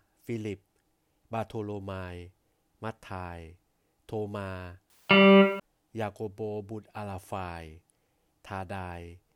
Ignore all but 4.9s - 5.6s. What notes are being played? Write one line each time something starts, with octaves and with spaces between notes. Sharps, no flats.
G3